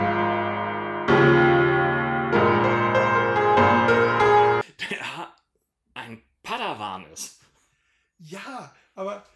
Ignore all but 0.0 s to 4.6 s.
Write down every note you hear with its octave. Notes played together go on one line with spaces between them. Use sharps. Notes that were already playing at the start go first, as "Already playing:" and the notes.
Already playing: G#1 G#2 F3 F4
D#2 C#3 F3
A#1 G#2 F3 A#4
C5
C5
A#4
G#4
A#1 A#2 F3 C5
A#4
G#4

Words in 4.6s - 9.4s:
der ein Padawan ist. Ja, aber